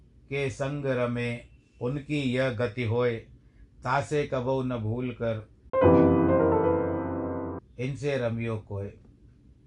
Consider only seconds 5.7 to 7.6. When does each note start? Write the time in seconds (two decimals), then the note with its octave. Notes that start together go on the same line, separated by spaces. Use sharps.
5.73 C5
5.81 F#1 F2 C3 E3 B4
6.28 C5
6.39 A#4
6.52 A4
6.64 B4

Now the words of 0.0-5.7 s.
के संग रमे, उनकी यह गति होए, तासे कबो न भूल कर